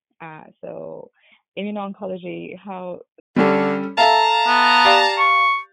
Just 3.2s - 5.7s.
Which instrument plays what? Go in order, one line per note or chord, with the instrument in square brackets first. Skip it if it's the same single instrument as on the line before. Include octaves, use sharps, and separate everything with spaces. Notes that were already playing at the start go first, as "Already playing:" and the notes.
[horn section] D3 [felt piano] G3 C#4 A4
[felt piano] A4 E5 F5 [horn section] A5 A#5
[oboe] B3
[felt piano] G4 D5 F5
[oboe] C#6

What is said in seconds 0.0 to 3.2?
Uh, so immuno-oncology, how